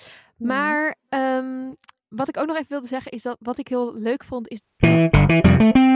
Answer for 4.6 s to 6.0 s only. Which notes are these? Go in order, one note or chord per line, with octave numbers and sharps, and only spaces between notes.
A#2 E3
G1 D3
E3
F2 C3 G3
A3
C4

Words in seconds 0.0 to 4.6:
Maar ehm, wat ik ook nog even wilde zeggen is dat wat ik heel leuk vond, is